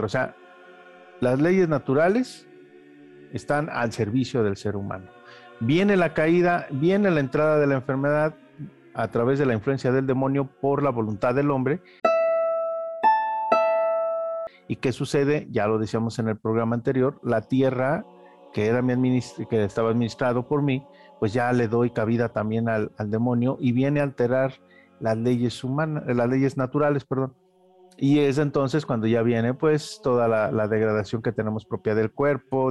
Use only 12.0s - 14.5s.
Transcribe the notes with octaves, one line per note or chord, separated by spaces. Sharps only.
E5
A5
E5